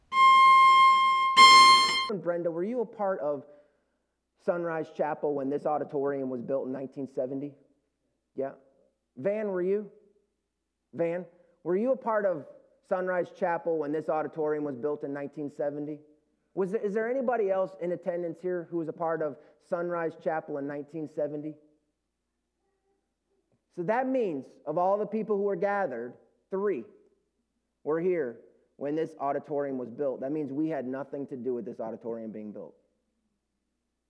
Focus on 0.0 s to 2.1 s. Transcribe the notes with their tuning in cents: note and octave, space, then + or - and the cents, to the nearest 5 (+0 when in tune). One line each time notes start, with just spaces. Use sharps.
C6 +25
C6 +15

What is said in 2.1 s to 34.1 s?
and Brenda, were you a part of Sunrise Chapel when this auditorium was built in 1970? Yeah. Van, were you? Van, were you a part of Sunrise Chapel when this auditorium was built in 1970? Was there, is there anybody else in attendance here who was a part of Sunrise Chapel in 1970? So that means, of all the people who were gathered, three were here when this auditorium was built. That means we had nothing to do with this auditorium being built.